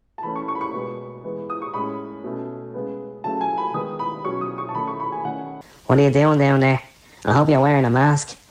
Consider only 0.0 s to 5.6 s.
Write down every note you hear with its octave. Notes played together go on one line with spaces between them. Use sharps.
A5
E3 A3 C#4 B5
C#6
C#6
B5
C#6
B2 G#3 B3
E3 G#3 B3
D#6
C#6
A2 G#3 C#4 B5
B2 A3 C#4
C#3 G#3 B3
C#3 F#3 A3 A5
G#5
B5
D#3 G#3 B3 D#6
B5
B2 F#3 C#4 C#6
D#6
C#6
A5
D#3 A3 C#4 B5
C#6
B5
G#5
D#3 A3 C#4 F#5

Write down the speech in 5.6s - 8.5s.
What are you doing down there? I hope you're wearing a mask.